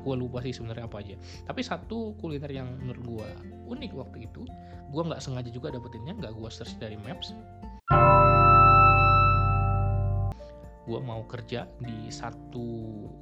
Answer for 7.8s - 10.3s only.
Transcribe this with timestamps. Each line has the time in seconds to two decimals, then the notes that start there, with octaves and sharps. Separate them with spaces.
7.91 G1 C3 D#3 G3 F4 E6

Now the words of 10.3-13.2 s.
gue mau kerja di satu